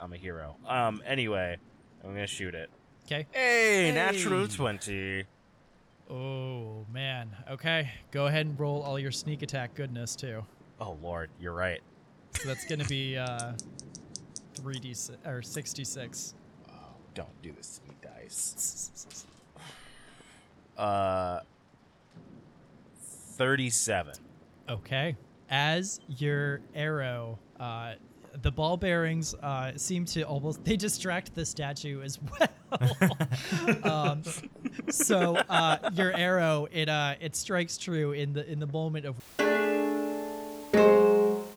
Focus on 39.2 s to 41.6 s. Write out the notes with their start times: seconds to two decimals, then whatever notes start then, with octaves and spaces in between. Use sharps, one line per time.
39.39 A3 D4 G#4
40.73 F#3 G#3 C5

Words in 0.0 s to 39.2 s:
I'm a hero. Um, anyway, I'm gonna shoot it. Okay. Hey, natural twenty. Oh man. Okay. Go ahead and roll all your sneak attack goodness too. Oh lord, you're right. So that's gonna be uh, three d or sixty six. Oh, don't do this to me, dice. Uh, thirty-seven. Okay. As your arrow, uh, the ball bearings uh, seem to almost they distract the statue as well. um, so uh, your arrow it uh, it strikes true in the in the moment of